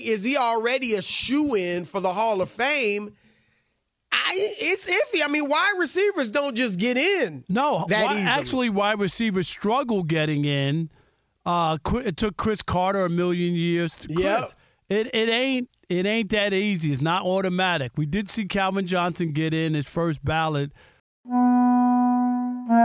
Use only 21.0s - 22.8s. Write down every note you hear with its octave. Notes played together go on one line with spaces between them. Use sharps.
B3
A#3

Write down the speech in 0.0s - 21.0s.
Is he already a shoe in for the Hall of Fame? I, it's iffy. I mean, wide receivers don't just get in. No, that why- actually, wide receivers struggle getting in. Uh, it took Cris Carter a million years. Yep. it it ain't it ain't that easy. It's not automatic. We did see Calvin Johnson get in his first ballot,